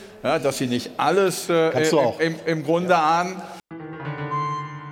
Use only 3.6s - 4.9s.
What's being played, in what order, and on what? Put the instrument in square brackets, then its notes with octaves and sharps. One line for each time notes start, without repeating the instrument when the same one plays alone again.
[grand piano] E3
D#3
D#3
C#3
D3
D3
[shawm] C6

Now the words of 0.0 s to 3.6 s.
ja, dass sie nicht alles äh, im, im Grunde ahnen.